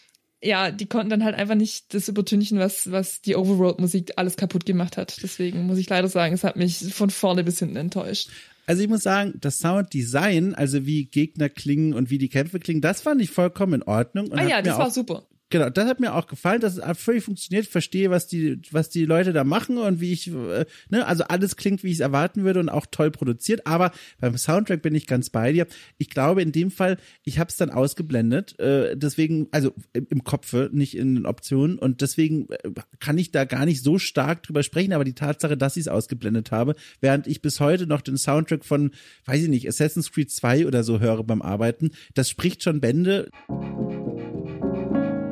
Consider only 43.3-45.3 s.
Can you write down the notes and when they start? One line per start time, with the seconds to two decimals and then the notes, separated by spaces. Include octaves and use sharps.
43.49 C#2 C#3 F3
43.78 C#3 F3 G#3
44.06 A#2 F3 C4 D#4 A#4
44.34 F2 C3 D#3
44.62 C#2 C3 F#3 C#4
44.91 G#2 D#3 A#3 C#4